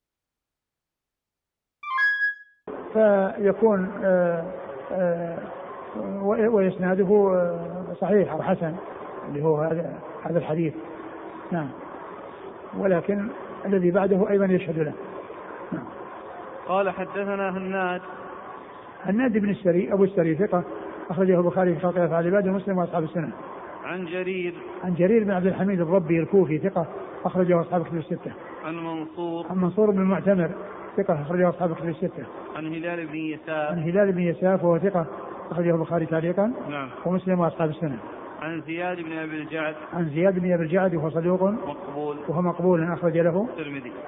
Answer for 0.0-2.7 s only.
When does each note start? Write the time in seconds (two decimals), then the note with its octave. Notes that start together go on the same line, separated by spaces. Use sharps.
1.83 D6
1.90 C6
1.98 G#6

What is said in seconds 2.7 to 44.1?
فيكون آآ آآ وإسناده صحيح أو حسن اللي هو هذا هذا الحديث. نعم. ولكن الذي بعده أيضا يشهد له. نعم. قال حدثنا هناد. هناد بن السري أبو السري ثقة. أخرجه البخاري في خلق أفعال العباد ومسلم وأصحاب السنة. عن جرير. عن جرير بن عبد الحميد الربي الكوفي ثقة أخرجه أصحاب كتب الستة. عن منصور. عن منصور بن المعتمر ثقة أخرجه أصحاب كتب الستة. عن هلال بن يساف عن هلال بن يساف وهو ثقة أخرجه البخاري تعليقا نعم. ومسلم وأصحاب السنة. عن زياد بن أبي الجعد. عن زياد بن أبي الجعد وهو صدوق. مقبول. وهو مقبول أخرج له. الترمذي.